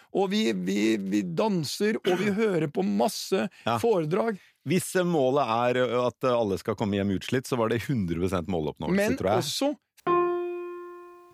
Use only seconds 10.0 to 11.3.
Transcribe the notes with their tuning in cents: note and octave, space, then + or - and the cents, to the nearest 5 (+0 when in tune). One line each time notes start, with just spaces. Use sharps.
F4 +10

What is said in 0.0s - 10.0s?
og vi, vi, vi danser, og vi hører på masse Ja. foredrag. Hvis målet er at alle skal komme hjem utslitt, så var det 100 måloppnåelse, Men tror jeg. Men også